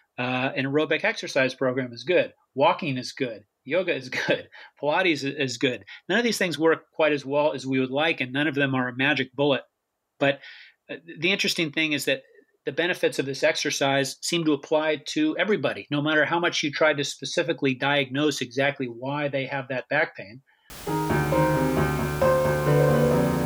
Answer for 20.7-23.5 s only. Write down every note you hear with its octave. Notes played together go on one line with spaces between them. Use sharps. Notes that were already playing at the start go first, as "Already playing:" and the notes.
D#3 G#4
D2
D#3 C5
C3
D2
D2
D2 C5
D2
D3 B4
C5
D#2
B4
F1